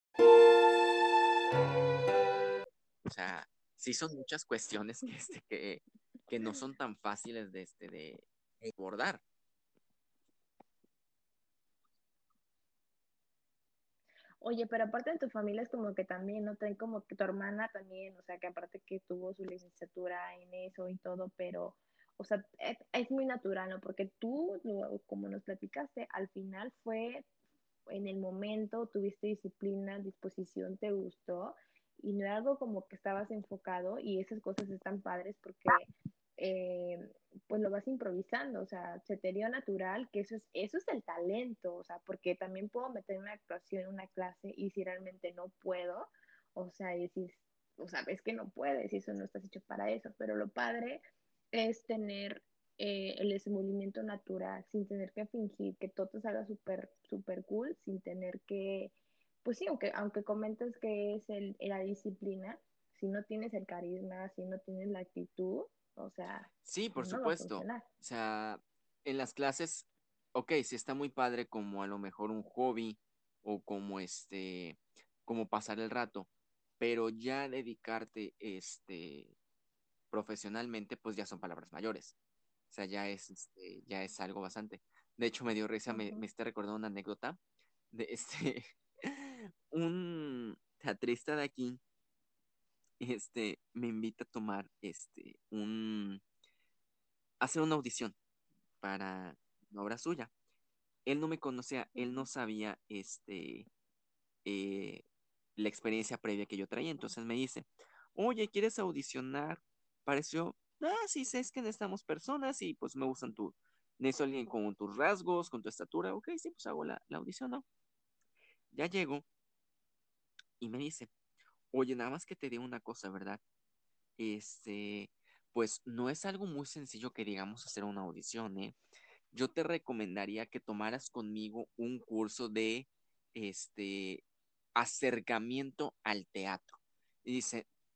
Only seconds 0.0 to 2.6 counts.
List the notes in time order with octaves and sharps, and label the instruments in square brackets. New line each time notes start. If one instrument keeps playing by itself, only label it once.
[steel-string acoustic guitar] F4 A#4 [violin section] A5
[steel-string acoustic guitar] G2 C#3 [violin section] B4
[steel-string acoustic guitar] G3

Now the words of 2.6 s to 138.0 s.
O sea, sí son muchas cuestiones que, este, que, que no son tan fáciles de, este, de abordar. Oye, pero aparte de tu familia es como que también, ¿no? Traen como que tu hermana también, o sea, que aparte que tuvo su licenciatura en eso y todo, pero, o sea, es, muy natural, ¿no? Porque tú, como nos platicaste, al final fue en el momento, tuviste disciplina, disposición, te gustó, y no era algo como que estabas enfocado, y esas cosas están padres porque eh, pues lo vas improvisando, o sea, se te dio natural, que eso es, eso es el talento, o sea, porque también puedo meter una actuación en una clase y si realmente no puedo, o sea, decir, o sea, es que no puedes y eso no estás hecho para eso, pero lo padre es tener eh, el desenvolvimiento natural, sin tener que fingir, que todo te salga súper, súper cool, sin tener que, pues sí, aunque, aunque comentes que es el, la disciplina, si no tienes el carisma, si no tienes la actitud, o sea... Sí, por supuesto. O sea, en las clases, ok, sí está muy padre como a lo mejor un hobby o como este, como pasar el rato, pero ya dedicarte, este, profesionalmente, pues ya son palabras mayores. O sea, ya es, este, ya es algo bastante. De hecho, me dio risa, me, me está recordando una anécdota de este, un teatrista de aquí, este, me invita a tomar, este, un, hacer una audición para una obra suya. Él no me conocía, él no sabía, este, eh, la experiencia previa que yo traía. Entonces me dice, oye, ¿quieres audicionar? Pareció, ah, sí, sé es que necesitamos personas y pues me gustan tú. Necesito alguien con tus rasgos, con tu estatura. Ok, sí, pues hago la, la audición, ¿no? Ya llego y me dice, oye, nada más que te diga una cosa, ¿verdad? Este, pues no es algo muy sencillo que digamos hacer una audición, ¿eh? Yo te recomendaría que tomaras conmigo un curso de, este, acercamiento al teatro. Y dice,